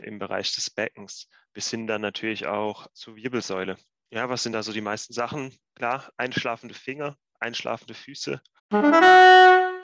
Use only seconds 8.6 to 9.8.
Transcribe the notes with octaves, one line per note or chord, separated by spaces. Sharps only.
G#3
D4
E4
F#4